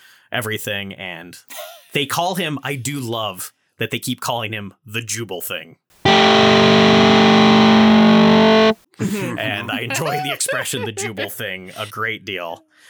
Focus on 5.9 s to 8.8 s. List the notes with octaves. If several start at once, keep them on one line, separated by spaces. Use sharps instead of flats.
A3 G4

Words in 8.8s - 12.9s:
and I enjoy the expression the Jubal thing a great deal.